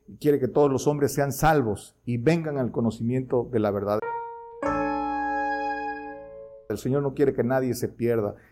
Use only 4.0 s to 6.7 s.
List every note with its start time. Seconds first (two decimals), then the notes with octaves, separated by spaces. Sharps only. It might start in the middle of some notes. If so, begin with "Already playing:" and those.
4.02 A#4
4.63 A1 D4 A4 C#5 G#5 C6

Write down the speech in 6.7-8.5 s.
El Señor no quiere que nadie se pierda.